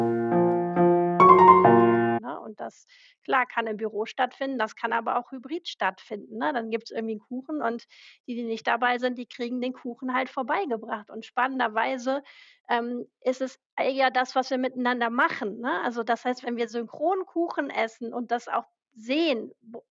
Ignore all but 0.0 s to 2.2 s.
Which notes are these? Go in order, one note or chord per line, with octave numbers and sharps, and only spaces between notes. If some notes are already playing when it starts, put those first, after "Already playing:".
Already playing: A#2
F3
F3
F#3 C#6
C6
A#5
C6
A#2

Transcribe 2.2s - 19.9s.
Ne? Und das, klar, kann im Büro stattfinden, das kann aber auch hybrid stattfinden. Ne? Dann gibt es irgendwie einen Kuchen und die, die nicht dabei sind, die kriegen den Kuchen halt vorbeigebracht. Und spannenderweise ähm, ist es ja das, was wir miteinander machen. Ne? Also das heißt, wenn wir synchron Kuchen essen und das auch sehen,